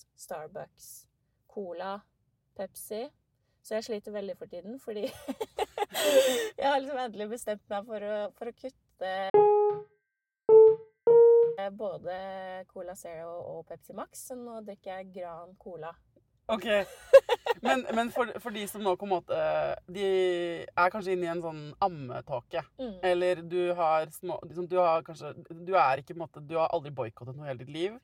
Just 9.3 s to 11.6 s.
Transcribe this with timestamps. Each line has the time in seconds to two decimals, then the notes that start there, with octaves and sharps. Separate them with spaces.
9.34 G#4
10.49 A4
11.07 A#4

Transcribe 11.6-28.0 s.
både Cola Zero og Pepsi Max, så nå drikker jeg Gran Cola. OK. Men, men for, for de som nå på en måte De er kanskje inne i en sånn ammetåke. Mm. Eller du har små liksom, Du har kanskje Du er ikke på en måte Du har aldri boikottet noe hele ditt liv.